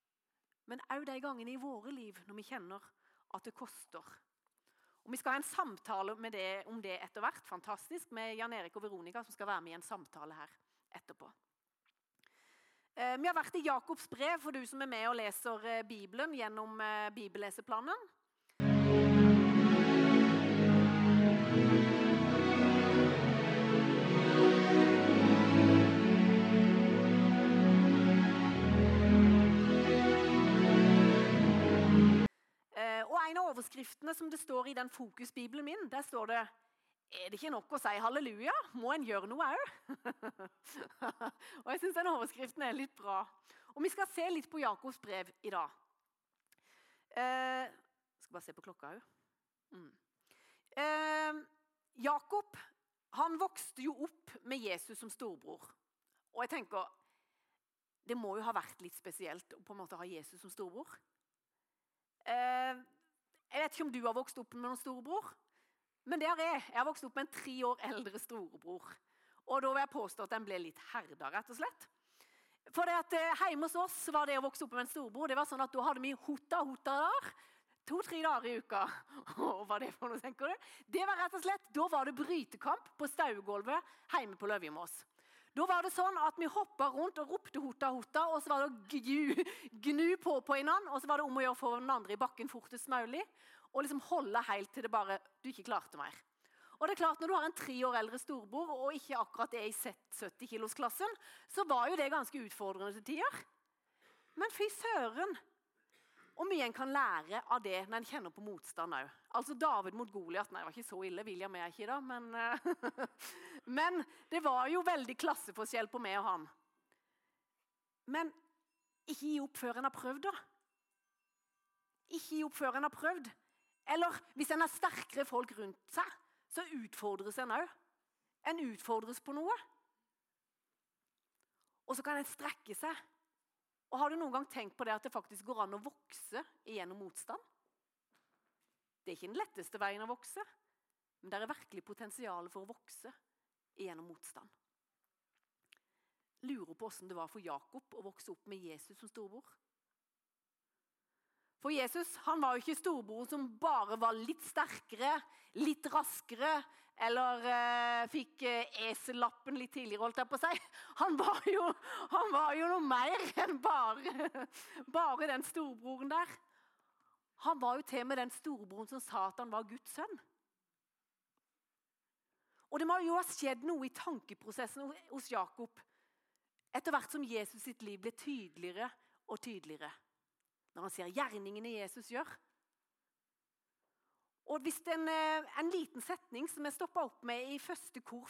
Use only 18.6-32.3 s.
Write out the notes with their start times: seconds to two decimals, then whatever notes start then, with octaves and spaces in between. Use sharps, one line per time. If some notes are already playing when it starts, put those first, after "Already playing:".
Already playing: F#2 C#3 G#3
19.30 E3 A3 C#4 F#4
20.22 G#2 D#3 G#3
21.13 B2 A3 E4
22.05 F#2 D#3 F#3 B3 F#4
22.96 C#3 E3 A3
23.88 D#3 F#3 B3 D#4 F#4
24.79 G#2 E3 A3 C#4 E4
25.70 A2 F#3 A3
26.62 A2 F#3 B3
27.54 A2 F#3 C#4
28.45 E2 B2 G#3
29.36 E3 B3 F#4
30.28 B2 F#3 A3 E4
31.19 F#2 D#3 G#3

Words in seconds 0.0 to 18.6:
Men au de gangene i våre liv når vi kjenner at det koster. Og Vi skal ha en samtale det, om det etter hvert. Fantastisk, Med Jan Erik og Veronica som skal være med i en samtale her etterpå. Eh, vi har vært i Jakobs brev for du som er med og leser eh, Bibelen gjennom eh, bibelleseplanen.